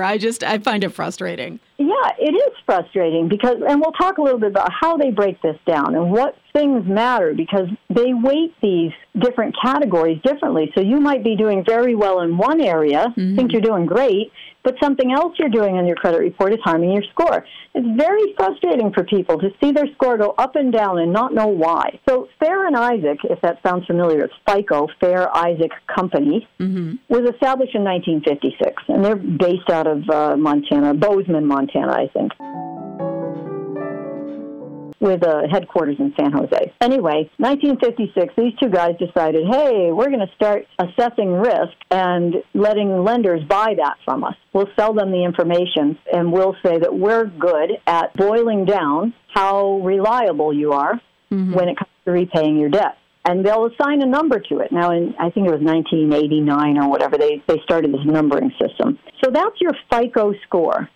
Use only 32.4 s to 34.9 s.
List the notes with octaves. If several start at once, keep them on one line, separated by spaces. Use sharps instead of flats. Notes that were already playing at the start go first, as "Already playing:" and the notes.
Already playing: C#4 A5
E3 F#5
G3 E5
E3 C#5
D3 B4
D3 G4
D4
D5
E5
A3 D5
C#5
D4
A3
D3 B4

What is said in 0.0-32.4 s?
I just I find it frustrating. Yeah, it is frustrating because, and we'll talk a little bit about how they break this down and what things matter because they weight these different categories differently. So you might be doing very well in one area, mm-hmm. think you're doing great, but something else you're doing on your credit report is harming your score. It's very frustrating for people to see their score go up and down and not know why. So Fair and Isaac, if that sounds familiar, it's FICO, Fair Isaac Company, mm-hmm. was established in 1956, and they're based out of uh, Montana, Bozeman, Montana, I think,